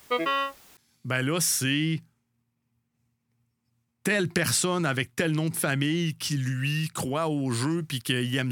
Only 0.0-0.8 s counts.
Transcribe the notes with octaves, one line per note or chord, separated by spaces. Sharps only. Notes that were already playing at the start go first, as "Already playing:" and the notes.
B3
E3
C#4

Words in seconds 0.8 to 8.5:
ben là, c'est telle personne avec tel nom de famille qui, lui, croit au jeu puis qu'il aime